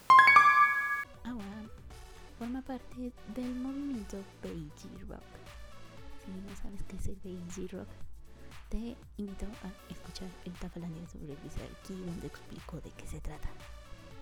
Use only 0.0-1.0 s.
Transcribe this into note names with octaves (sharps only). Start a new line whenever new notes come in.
C6
G#6
C#7
D6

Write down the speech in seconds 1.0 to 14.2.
ahora forma parte del movimiento Beige Rock. Si no sabes qué es el Beige Rock te invito a escuchar el Tafalandia sobre el aquí donde explico de qué se trata.